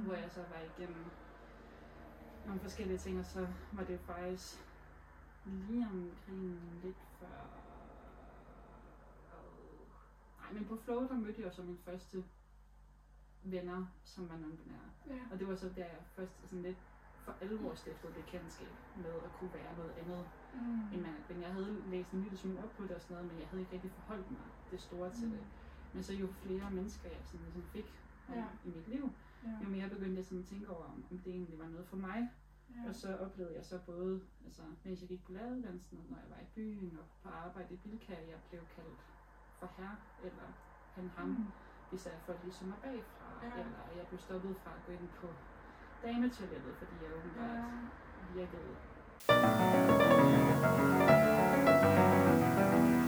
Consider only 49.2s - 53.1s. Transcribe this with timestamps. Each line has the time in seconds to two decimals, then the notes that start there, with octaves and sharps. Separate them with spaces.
49.29 B1 D5
49.43 A2
49.59 F#3
49.73 C#4
49.89 E1 C#5
50.00 E2 D5
50.11 C#5
50.18 C#3
50.33 E1
50.48 F#1
50.63 F#2
50.78 C#3
50.92 F#3
51.00 D5
51.08 D2 E5
51.23 D3
51.38 F#3
51.53 C#4
51.67 G1 E5
51.83 G2
51.97 F#3
52.12 C#4
52.27 E2
52.41 B2
52.57 G3
52.72 E2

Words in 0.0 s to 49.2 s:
hvor jeg så var igennem nogle forskellige ting, og så var det faktisk lige omkring lidt før... Nej, men på Flow, der mødte jeg så mine første venner, som var non-binære. Ja. Og det var så der, jeg først sådan lidt for alvor stiftede bekendtskab med at kunne være noget andet Mm. end og kvinde. Jeg havde læst en lille smule op på det og sådan noget, men jeg havde ikke rigtig forholdt mig det store til Mm. det. Men så jo flere mennesker jeg sådan, ligesom fik Ja. i mit liv, Ja. jo mere begyndte jeg sådan at tænke over, om det egentlig var noget for mig. Ja. Og så oplevede jeg så både, altså, mens jeg gik på læreruddannelsen, når jeg var i byen og på arbejde i Bilka, jeg blev kaldt for herre, eller han ham, Mm. Hvis jeg folk ligesom mig bagfra, Ja. eller jeg blev stoppet fra at gå ind på dametoilettet, fordi jeg åbenbart Ja. virkede